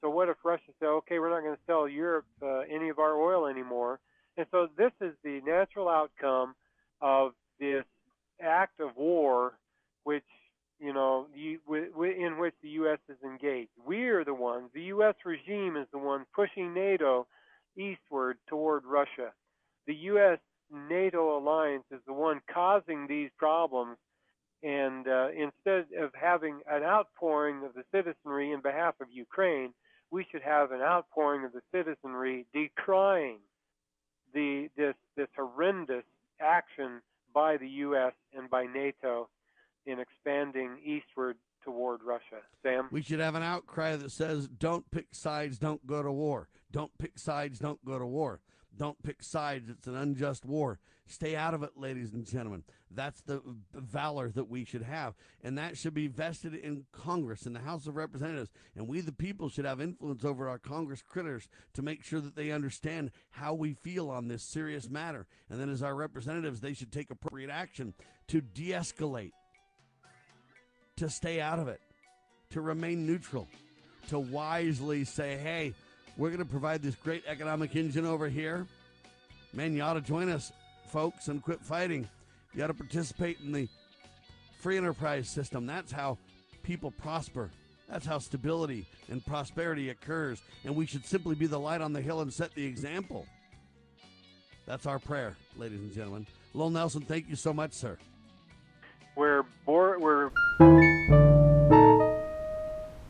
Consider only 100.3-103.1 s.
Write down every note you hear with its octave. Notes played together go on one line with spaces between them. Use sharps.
F6
E2 D#3 E4 C5 G#5 B5
A6 C#7
A1 D3 D5
A#2 D#4 A4 A5 A#5
D#5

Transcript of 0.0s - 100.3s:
so, what if Russia said, "Okay, we're not going to sell Europe uh, any of our oil anymore"? And so, this is the natural outcome of this act of war, which you know, in which the U.S. is engaged. We are the ones. The U.S. regime is the one pushing NATO eastward toward Russia. The U.S. NATO alliance is the one causing these problems. And uh, instead of having an outpouring of the citizenry in behalf of Ukraine, we should have an outpouring of the citizenry decrying the this this horrendous action by the U.S. and by NATO in expanding eastward toward Russia. Sam? We should have an outcry that says, don't pick sides, don't go to war. Don't pick sides, don't go to war. Don't pick sides, it's an unjust war. Stay out of it, ladies and gentlemen. That's the valor that we should have. And that should be vested in Congress, in the House of Representatives. And we, the people, should have influence over our Congress critters to make sure that they understand how we feel on this serious matter. And then, as our representatives, they should take appropriate action to de escalate to stay out of it, to remain neutral, to wisely say, hey, we're going to provide this great economic engine over here. Man, you ought to join us, folks, and quit fighting. You ought to participate in the free enterprise system. That's how people prosper. That's how stability and prosperity occurs. And we should simply be the light on the hill and set the example. That's our prayer, ladies and gentlemen. Lowell Nelson, thank you so much, sir. Where, where